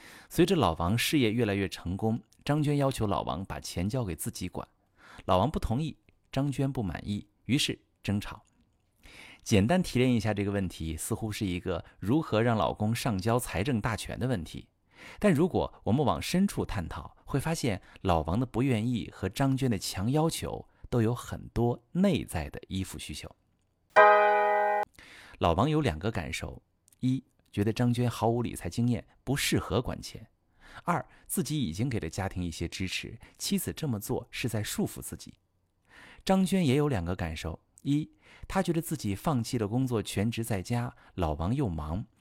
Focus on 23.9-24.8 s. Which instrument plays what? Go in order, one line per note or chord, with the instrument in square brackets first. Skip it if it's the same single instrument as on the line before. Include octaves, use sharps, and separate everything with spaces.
[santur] G#3 B4 D#5 G5